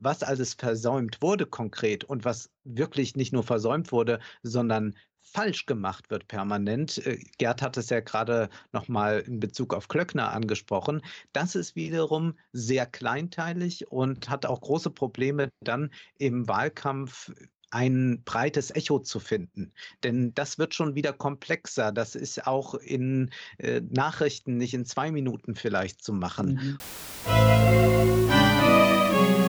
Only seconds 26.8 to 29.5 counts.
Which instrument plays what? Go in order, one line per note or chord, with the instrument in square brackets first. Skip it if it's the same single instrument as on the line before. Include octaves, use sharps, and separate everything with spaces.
[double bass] A1 [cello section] A2 C5 F5 [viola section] B4 E5
[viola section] F#4
[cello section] C#3 G#3 [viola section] D4 G5 B5
[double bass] G3 B3 [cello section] E4 D5 [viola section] D#5
[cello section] C3 F#3 [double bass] G3 [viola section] G#4 C#5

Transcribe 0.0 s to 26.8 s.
was alles versäumt wurde konkret und was wirklich nicht nur versäumt wurde, sondern falsch gemacht wird permanent. Äh, Gerd hat es ja gerade nochmal in Bezug auf Klöckner angesprochen. Das ist wiederum sehr kleinteilig und hat auch große Probleme dann im Wahlkampf ein breites Echo zu finden. Denn das wird schon wieder komplexer. Das ist auch in äh, Nachrichten nicht in zwei Minuten vielleicht zu machen.